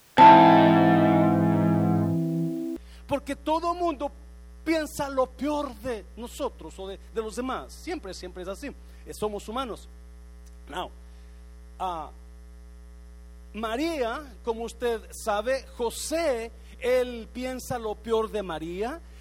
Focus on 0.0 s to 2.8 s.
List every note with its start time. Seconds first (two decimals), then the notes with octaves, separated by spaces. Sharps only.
0.18 D#2 G#2 E3 C4 E4 A5